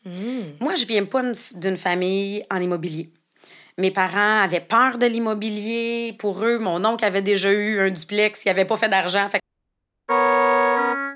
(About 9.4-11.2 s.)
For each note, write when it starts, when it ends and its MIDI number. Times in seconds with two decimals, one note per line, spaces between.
10.09 10.92 59
10.09 10.92 70
10.09 10.76 73
10.77 11.08 61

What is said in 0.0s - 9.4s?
Hmm. Moi, je viens pas d'une famille en immobilier. Mes parents avaient peur de l'immobilier. Pour eux, mon oncle avait déjà eu un duplex, il avait pas fait d'argent, fait